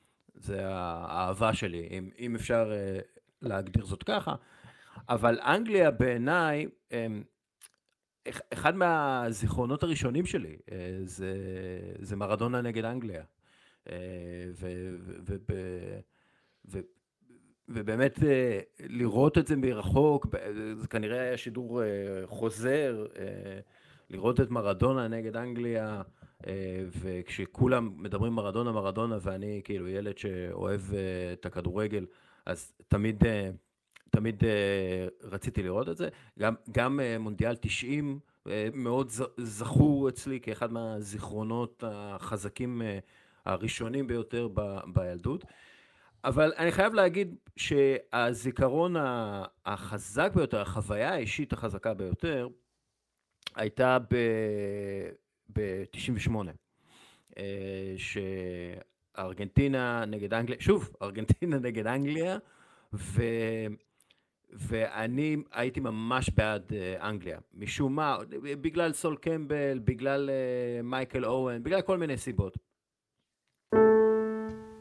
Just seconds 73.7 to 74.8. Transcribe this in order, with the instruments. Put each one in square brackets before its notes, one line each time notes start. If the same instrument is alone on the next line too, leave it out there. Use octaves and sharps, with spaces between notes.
[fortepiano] A3 A4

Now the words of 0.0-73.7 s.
זה האהבה שלי, אם, אם אפשר להגדיר זאת ככה, אבל אנגליה בעיניי, אחד מהזיכרונות הראשונים שלי אה, זה, זה מרדונה נגד אנגליה. אה, ו, ו, ו, ובאמת אה, לראות את זה מרחוק, זה כנראה היה שידור חוזר, לראות את מרדונה נגד אנגליה, וכשכולם מדברים מרדונה מרדונה ואני כאילו ילד שאוהב את הכדורגל, אז תמיד תמיד uh, רציתי לראות את זה. גם, גם מונדיאל 90 uh, אה, מאוד זכור אצלי כאחד מהזיכרונות החזקים הראשונים ביותר ב, בילדות. אבל אני חייב להגיד שהזיכרון החזק ביותר, החוויה האישית החזקה ביותר, הייתה ב-98. ב- שארגנטינה נגד אנגליה, שוב, ארגנטינה נגד אנגליה, ו... ואני הייתי ממש בעד אה, אנגליה. משום מה, בגלל סול קמבל, בגלל אה, מייקל אוהן, בגלל כל מיני סיבות.